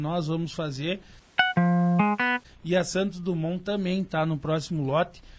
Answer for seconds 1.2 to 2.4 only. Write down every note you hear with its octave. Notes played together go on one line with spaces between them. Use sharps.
F#5
F3
G#3
B3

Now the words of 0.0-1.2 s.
nós vamos fazer